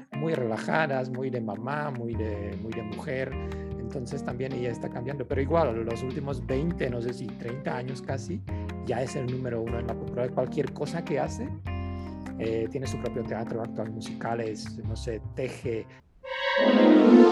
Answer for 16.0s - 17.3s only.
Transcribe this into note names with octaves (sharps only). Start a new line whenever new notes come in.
C5 C#5 A#5 B5 C#6
G#3 A3 B3 C4 D#4 F4
A#3 B3 F4 A4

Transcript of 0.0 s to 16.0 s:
muy relajadas, muy de mamá, muy de, muy de mujer. Entonces también ella está cambiando. Pero igual, los últimos 20, no sé si 30 años casi, ya es el número uno en la popularidad. Cualquier cosa que hace eh, tiene su propio teatro, actual musicales, no sé, teje,